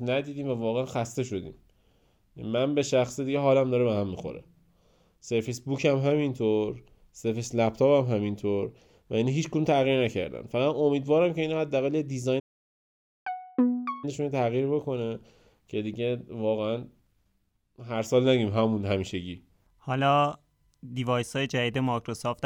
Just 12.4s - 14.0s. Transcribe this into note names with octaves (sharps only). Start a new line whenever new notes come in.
F#5
B3
C#6